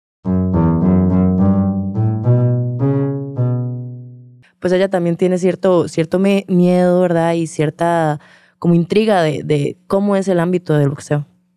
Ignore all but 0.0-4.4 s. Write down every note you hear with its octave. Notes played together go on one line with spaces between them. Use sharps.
F#2
E2
F#2
F#2
G2
A2
B2
C#3
B2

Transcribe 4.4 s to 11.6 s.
pues ella también tiene cierto, cierto miedo, ¿verdad? Y cierta como intriga de, de, cómo es el ámbito del boxeo.